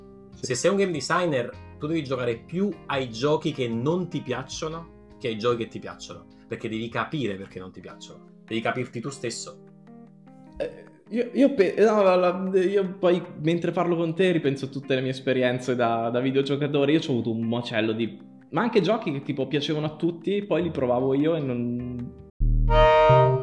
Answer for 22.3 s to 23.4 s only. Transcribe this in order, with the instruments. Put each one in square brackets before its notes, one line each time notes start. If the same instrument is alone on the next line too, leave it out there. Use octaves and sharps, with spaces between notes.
[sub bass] D#1
[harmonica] A#4 D#5
[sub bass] C3
C3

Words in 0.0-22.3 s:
Se sei un game designer, tu devi giocare più ai giochi che non ti piacciono che ai giochi che ti piacciono. Perché devi capire perché non ti piacciono. Devi capirti tu stesso. Eh, io, io, pe- no, io, poi mentre parlo con te ripenso a tutte le mie esperienze da, da videogiocatore. Io ho avuto un macello di ma anche giochi che tipo piacevano a tutti, poi li provavo io e non...